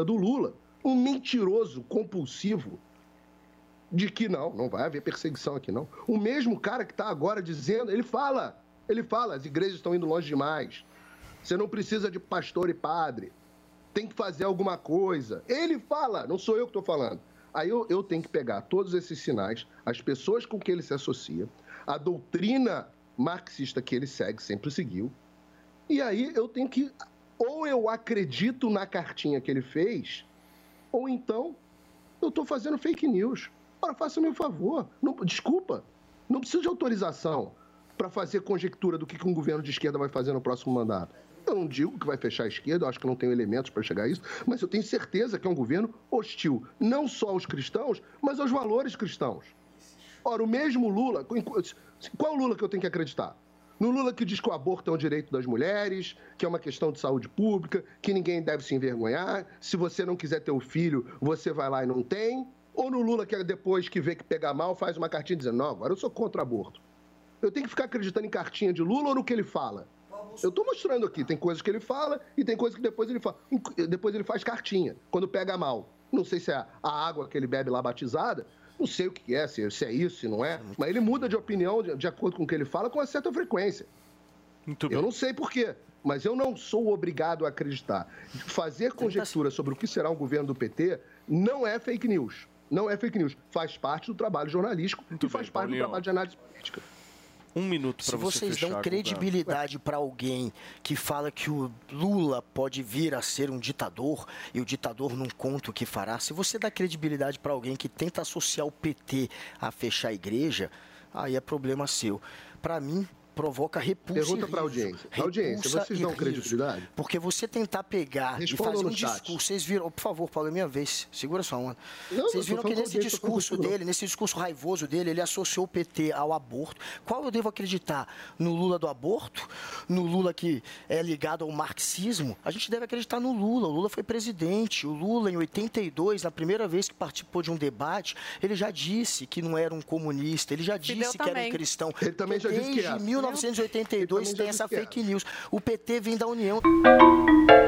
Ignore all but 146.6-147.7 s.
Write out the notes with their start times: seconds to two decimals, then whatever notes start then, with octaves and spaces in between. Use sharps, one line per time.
146.64 E4
146.84 B3 C5 D#5 F#5 D6
146.99 E4 F4 A5 B5
147.28 D#4
147.49 A4 C5 C#5 E5 F5 G#5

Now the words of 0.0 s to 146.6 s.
do Lula, um mentiroso compulsivo de que não, não vai haver perseguição aqui não. O mesmo cara que está agora dizendo, ele fala, ele fala, as igrejas estão indo longe demais. Você não precisa de pastor e padre. Tem que fazer alguma coisa. Ele fala, não sou eu que estou falando. Aí eu, eu tenho que pegar todos esses sinais, as pessoas com que ele se associa, a doutrina marxista que ele segue, sempre seguiu, e aí eu tenho que. Ou eu acredito na cartinha que ele fez, ou então eu estou fazendo fake news. Ora, faça-me um favor. Não, desculpa, não precisa de autorização para fazer conjectura do que, um governo de esquerda vai fazer no próximo mandato. Eu não digo que vai fechar a esquerda, eu acho que não tenho elementos para chegar a isso, mas eu tenho certeza que é um governo hostil, não só aos cristãos, mas aos valores cristãos. Ora, o mesmo Lula, qual Lula que eu tenho que acreditar? No Lula que diz que o aborto é um direito das mulheres, que é uma questão de saúde pública, que ninguém deve se envergonhar, se você não quiser ter o um filho, você vai lá e não tem. Ou no Lula que depois que vê que pegar mal, faz uma cartinha dizendo, não, agora eu sou contra o aborto. Eu tenho que ficar acreditando em cartinha de Lula ou no que ele fala? Eu estou mostrando aqui, tem coisas que ele fala e tem coisas que depois ele fala. Depois ele faz cartinha, quando pega mal. Não sei se é a água que ele bebe lá batizada, não sei o que é, se, é isso, se não é, mas ele muda de opinião de, de acordo com o que ele fala com uma certa frequência. Muito eu não sei por quê, mas eu não sou obrigado a acreditar. Fazer conjectura sobre o que será um governo do PT não é fake news. Não é fake news. Faz parte do trabalho jornalístico Muito e faz bem, parte Paulinho. do trabalho de análise política. Um minuto para você vocês dão credibilidade para alguém que fala que o Lula pode vir a ser um ditador e o ditador não conta o que fará, se você dá credibilidade para alguém que tenta associar o PT a fechar a igreja, aí é problema seu. Para mim, provoca repulsa. Pergunta para a audiência. audiência, vocês dão credibilidade? Porque você tentar pegar Responda e fazer um chat. discurso. Vocês viram, por favor, Paulo, é minha vez. Segura sua onda. Não, vocês viram que nesse discurso dele, nesse discurso raivoso dele, ele associou o PT ao aborto. Qual eu devo acreditar? No Lula do aborto? No Lula que é ligado ao marxismo? A gente deve acreditar no Lula. O Lula foi presidente. O Lula, em 82, na primeira vez que participou de um debate, ele já disse que não era um comunista. Ele já disse que era um cristão. Ele também já disse que é. 1982 tem essa fake news. O PT vem da união